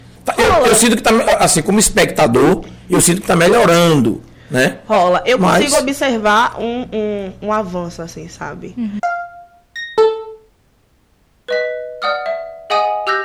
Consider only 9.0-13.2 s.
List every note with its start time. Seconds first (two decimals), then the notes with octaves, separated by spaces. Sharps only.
9.03 F5
9.76 A#6
9.98 A4
11.48 B4 D#5 B6
12.02 D5 F#5 D#6 F6
12.26 E5
12.70 G#4 D#5 F#5 G#5 D#6 D#7
13.07 G4 E6 F#6 G6 A#6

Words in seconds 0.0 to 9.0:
Tá, eu, eu sinto que tá, assim, como espectador, eu sinto que tá melhorando, né? Rola. Eu Mas- consigo observar um, um, um avanço, assim, sabe?